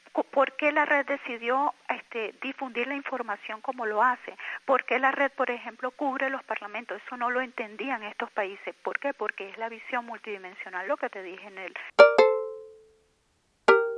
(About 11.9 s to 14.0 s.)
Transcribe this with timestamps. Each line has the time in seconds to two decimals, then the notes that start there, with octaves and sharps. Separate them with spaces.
11.99 A#4 D5
12.18 A4 C5
13.68 G4 A#4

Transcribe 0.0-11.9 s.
¿Por qué la red decidió este, difundir la información como lo hace? ¿Por qué la red, por ejemplo, cubre los parlamentos? Eso no lo entendían estos países. ¿Por qué? Porque es la visión multidimensional, lo que te dije en